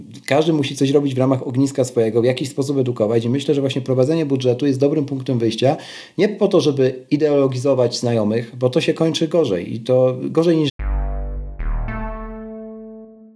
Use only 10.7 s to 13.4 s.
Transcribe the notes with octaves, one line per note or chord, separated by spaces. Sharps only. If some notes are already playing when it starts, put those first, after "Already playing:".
G1
D#1
A3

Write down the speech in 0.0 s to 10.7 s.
każdy musi coś robić w ramach ogniska swojego, w jakiś sposób edukować i myślę, że właśnie prowadzenie budżetu jest dobrym punktem wyjścia, nie po to, żeby ideologizować znajomych, bo to się kończy gorzej i to gorzej niż